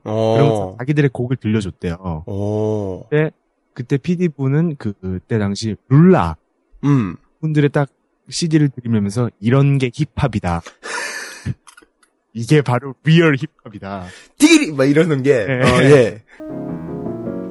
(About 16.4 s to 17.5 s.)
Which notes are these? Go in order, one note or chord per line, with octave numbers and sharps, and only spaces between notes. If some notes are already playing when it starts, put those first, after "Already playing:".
Already playing: D#4
C#3 F3 G#3 B3
E2
C#3 F3 G#3 B3
A#2 E4
F#3 A#3 C#4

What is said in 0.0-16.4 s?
그러면서 어. 자기들의 곡을 들려줬대요. 오. 그때 PD 분은 그, 그때 당시 룰라 음. 분들의 딱 CD를 들으면서 이런 게 힙합이다. 이게 바로 real 힙합이다. 띠리! 막 이러는 게, 네. 어, 예.